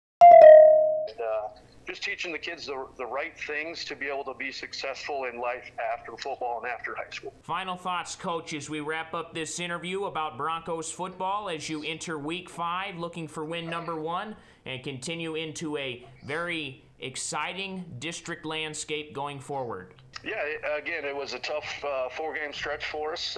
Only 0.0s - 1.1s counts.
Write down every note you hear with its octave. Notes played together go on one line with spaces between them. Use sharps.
F5
E5
D#5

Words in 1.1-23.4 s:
And uh, just teaching the kids the, the right things to be able to be successful in life after football and after high school. Final thoughts, coach, as we wrap up this interview about Broncos football as you enter week five, looking for win number one and continue into a very exciting district landscape going forward. Yeah, again, it was a tough uh, four game stretch for us.